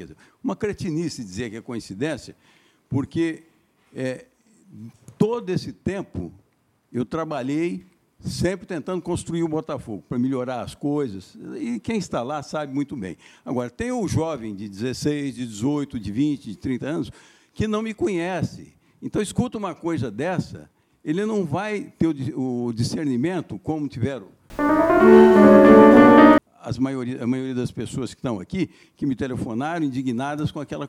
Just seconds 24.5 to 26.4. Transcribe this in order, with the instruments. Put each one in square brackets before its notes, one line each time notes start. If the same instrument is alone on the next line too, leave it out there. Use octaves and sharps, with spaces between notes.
[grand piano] D4
D#4
E4
F4
[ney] A3 [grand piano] F#4
[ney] G#3 [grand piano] D4
[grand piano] C#4
[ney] A3 [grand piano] D4
[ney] B3
[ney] A#3 [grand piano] D4
[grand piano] D#4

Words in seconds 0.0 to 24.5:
Quer dizer, uma cretinice dizer que é coincidência, porque é, todo esse tempo eu trabalhei sempre tentando construir o Botafogo, para melhorar as coisas. E quem está lá sabe muito bem. Agora, tem o jovem de 16, de 18, de 20, de 30 anos, que não me conhece. Então, escuta uma coisa dessa, ele não vai ter o discernimento, como tiveram